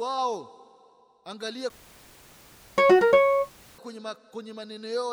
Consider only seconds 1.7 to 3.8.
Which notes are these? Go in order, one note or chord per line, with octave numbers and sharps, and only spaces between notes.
C#5
F#4
A#4
C#5